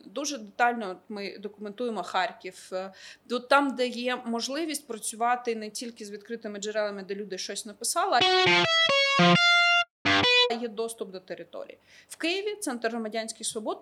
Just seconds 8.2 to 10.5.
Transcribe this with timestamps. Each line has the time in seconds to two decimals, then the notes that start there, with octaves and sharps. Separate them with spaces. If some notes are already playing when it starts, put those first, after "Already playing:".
8.21 F#4
8.47 F3
8.65 E5
8.89 C#5
9.19 F3
9.35 F5
10.06 G2
10.24 B4